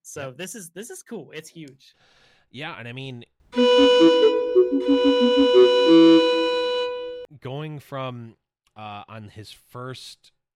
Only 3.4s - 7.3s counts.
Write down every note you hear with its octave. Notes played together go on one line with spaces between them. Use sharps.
B3 B4
C#4
E4
A4
F#4
C#4
C#4 B4
C#4
B3
C#4
F#4
E4